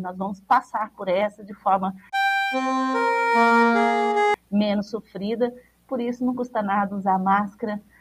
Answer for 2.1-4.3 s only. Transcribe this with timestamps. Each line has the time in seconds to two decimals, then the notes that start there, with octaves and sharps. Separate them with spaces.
2.13 G5
2.53 C4
2.94 A#4
3.35 A#3
3.75 G#4
4.15 G#4